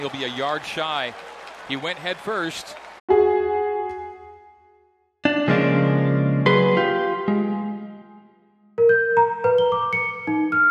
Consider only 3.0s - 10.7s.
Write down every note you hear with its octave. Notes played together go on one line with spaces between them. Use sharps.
F#4 G#4
D4
C#3 F3 G#3 A#3 C#4 D4
F#3 G#4 B4 C6
F4 G4
G#3
A#4
G6
A#5
B4
G7
D6
C#7
D#4
F6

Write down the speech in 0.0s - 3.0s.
He'll be a yard shy. He went head first,